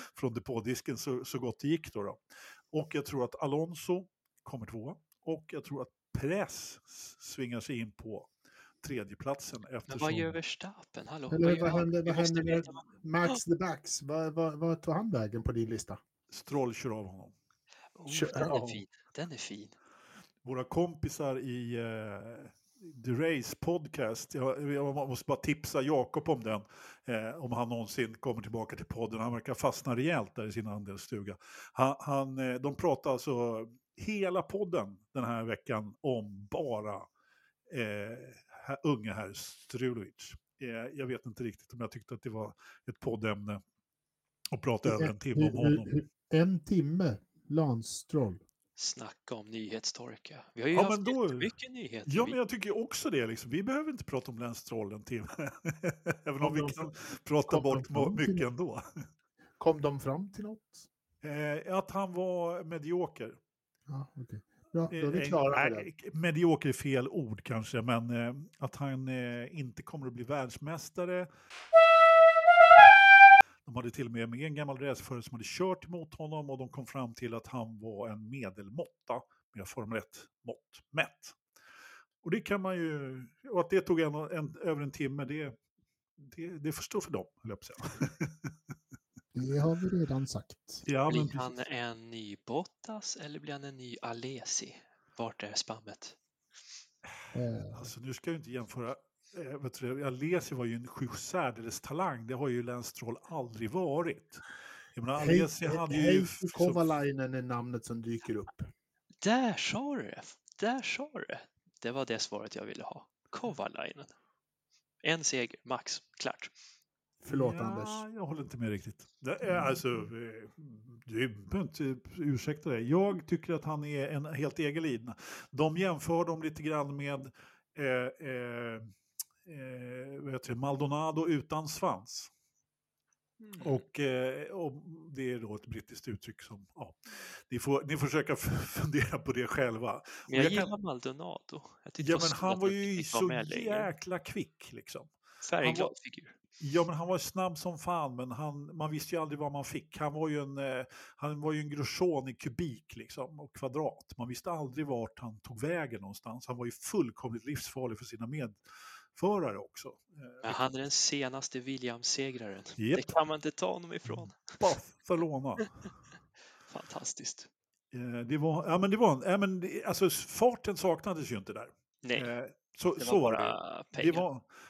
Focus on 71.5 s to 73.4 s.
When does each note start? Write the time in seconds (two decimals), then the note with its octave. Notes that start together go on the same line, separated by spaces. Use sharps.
71.73 E5
72.46 F5
72.59 E5
72.71 F5
72.77 G#5
72.83 G5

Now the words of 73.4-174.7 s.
De hade till och med med en gammal racerförare som hade kört emot honom och de kom fram till att han var en medelmåtta med Formel 1-mått mätt. Och det kan man ju, och att det tog en, en, över en timme, det, det, det får stå för dem, höll jag på att säga. Det har vi redan sagt. Ja, men blir han en ny Bottas eller blir han en ny Alesi? Vart är spammet? Eh, Alltså nu ska jag inte jämföra, eh, vet du, Alesi var ju en särdeles talang, det har ju Lance Stroll aldrig varit. Jag menar, Alesi hade ju... Heikki Kovalainen är namnet som dyker upp. Där sa du det! Där sa du det! Det var det svaret jag ville ha. Kovalainen. En seger, max. Klart. Förlåt ja, Anders. jag håller inte med riktigt. Det är, alltså, eh, du behöver inte ursäkta det. Jag tycker att han är en helt egen lina. De jämför dem lite grann med eh, eh, eh, vad heter det, Maldonado utan svans. Mm. Och, eh, och det är då ett brittiskt uttryck som, ja, ni får, ni får försöka fundera på det själva. Men jag, jag gillar kan- Maldonado. Jag Ja men han var ju så jäkla kvick liksom. Färgglad figur. Ja, men han var snabb som fan, men han, man visste ju aldrig vad man fick. Han var ju en, eh, han var ju en Grosjean i kubik liksom, och kvadrat. Man visste aldrig vart han tog vägen någonstans. Han var ju fullkomligt livsfarlig för sina medförare också. Eh, han är den senaste Williams-segraren. Japp. Det kan man inte ta honom ifrån. Barcelona. Fantastiskt. Eh, det var, ja men det var, ja, men det, alltså farten saknades ju inte där. Nej, Eh, så, det så var var det. bara Det pengar. var,